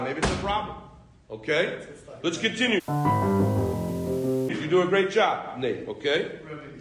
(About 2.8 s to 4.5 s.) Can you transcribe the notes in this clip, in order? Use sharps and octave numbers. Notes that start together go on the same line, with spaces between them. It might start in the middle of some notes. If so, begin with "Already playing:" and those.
D3
G#1 B5
G2
G#1
F1
F1
F1
C3
C3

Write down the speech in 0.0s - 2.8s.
Maybe it's a problem. Okay? Let's continue.